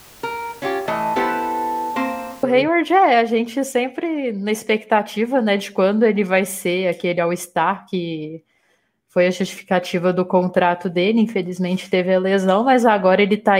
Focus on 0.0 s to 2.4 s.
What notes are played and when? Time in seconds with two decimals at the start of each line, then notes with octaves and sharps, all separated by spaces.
0.23 A#4
0.62 C#4 F4 G4
0.88 E3 A3 D#5
1.16 B3 E4 G4 A4 B4 C5
1.96 A#3 C4 C5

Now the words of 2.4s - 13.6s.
Hayward é, a gente sempre na expectativa, né, de quando ele vai ser aquele All-Star que foi a justificativa do contrato dele. Infelizmente teve a lesão, mas agora ele tá